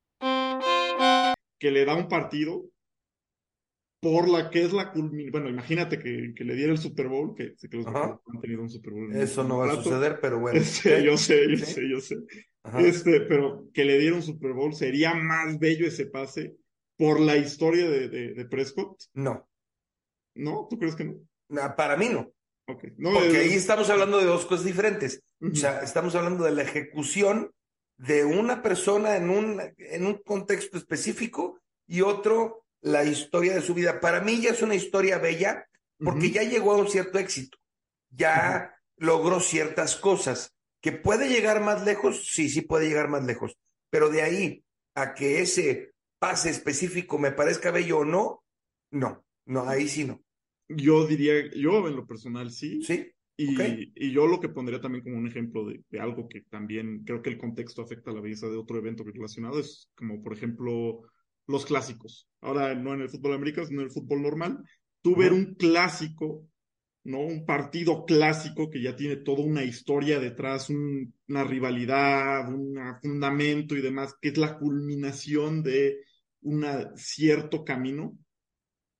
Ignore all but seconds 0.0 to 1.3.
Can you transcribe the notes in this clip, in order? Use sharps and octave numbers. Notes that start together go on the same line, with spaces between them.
C4
F4 C5
C4 F#5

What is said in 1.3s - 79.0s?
que le da un partido por la que es la culminación, bueno, imagínate que, que le diera el Super Bowl, que sé que los Ajá. han tenido un Super Bowl Eso no va a suceder, pero bueno. Este, yo sé, yo Sí. sé, yo sé. Ajá. Este, pero que le diera un Super Bowl, sería más bello ese pase por la historia de, de, de Prescott. No, ¿No? ¿Tú crees que no? para mí no. No, Porque eh, ahí estamos hablando de dos cosas diferentes. O sea, estamos hablando de la ejecución de una persona en un, en un contexto específico y otro, la historia de su vida. Para mí ya es una historia bella porque ya llegó a un cierto éxito, ya logró ciertas cosas. ¿Que puede llegar más lejos? Sí, sí puede llegar más lejos. Pero de ahí a que ese pase específico me parezca bello o no, no, no, ahí sí no. yo diría, yo en lo personal sí. ¿Sí? Y, yo lo que pondría también como un ejemplo de, de algo que también creo que el contexto afecta a la belleza de otro evento relacionado es como, por ejemplo, los clásicos. Ahora, no en el fútbol americano, sino en el fútbol normal. Tú ver un clásico, ¿no? Un partido clásico que ya tiene toda una historia detrás, un- una rivalidad, un fundamento y demás, que es la culminación de un cierto camino.